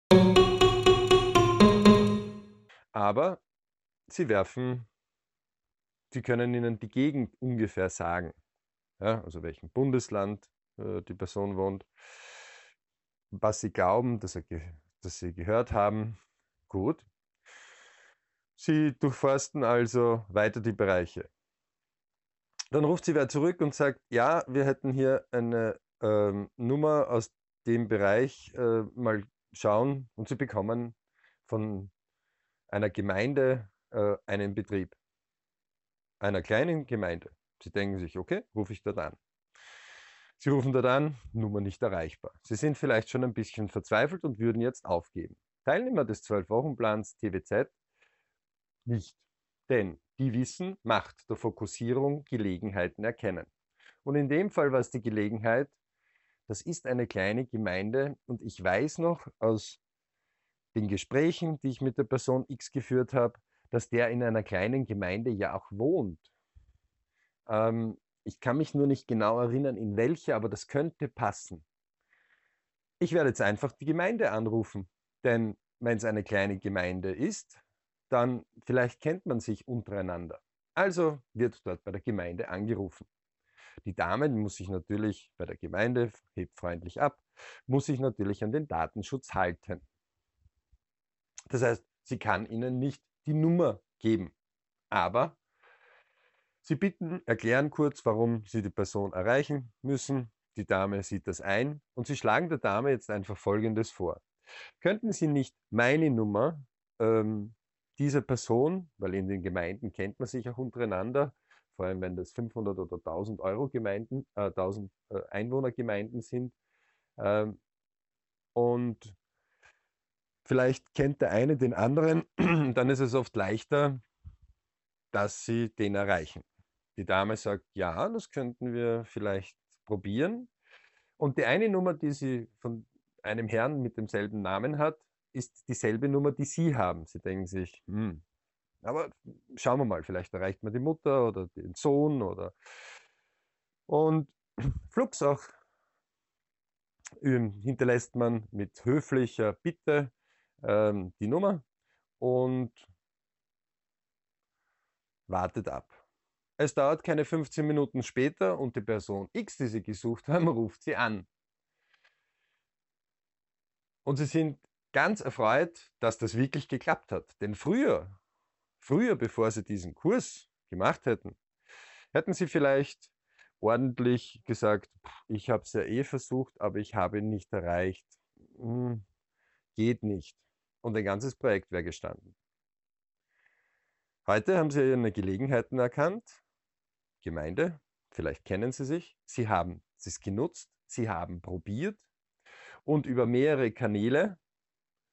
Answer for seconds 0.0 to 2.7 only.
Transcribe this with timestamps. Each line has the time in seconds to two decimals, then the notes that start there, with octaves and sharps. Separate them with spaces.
0.11 F#3
0.36 F#4
0.61 F#4
0.87 F#4
1.11 F#4
1.36 F4
1.61 G#3
1.86 G#3